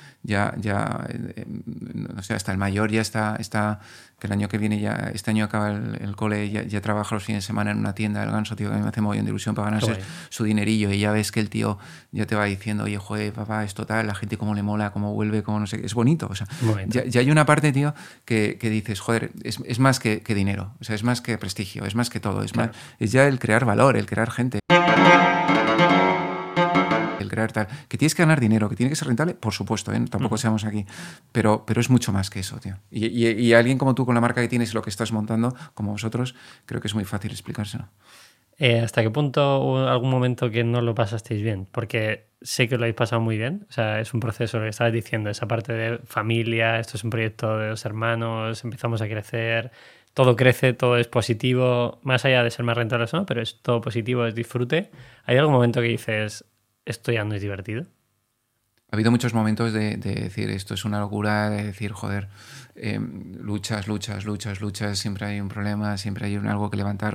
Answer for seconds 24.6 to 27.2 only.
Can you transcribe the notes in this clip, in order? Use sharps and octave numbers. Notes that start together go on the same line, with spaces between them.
F3
A2
F#2
F3
F#2
F#2
A2
A2
F3
F#2
F3
F#2
A2